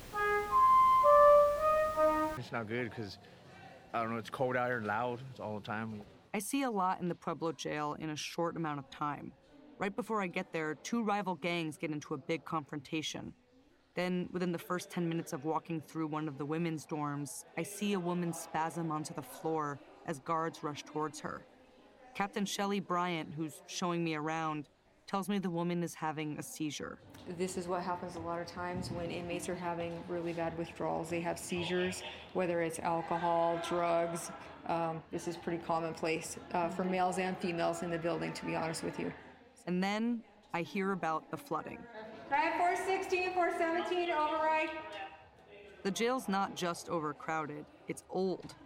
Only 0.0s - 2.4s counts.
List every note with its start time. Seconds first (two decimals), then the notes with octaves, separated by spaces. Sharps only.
0.15 G#4
0.53 C6
1.04 D5
1.58 D#5
1.95 D#4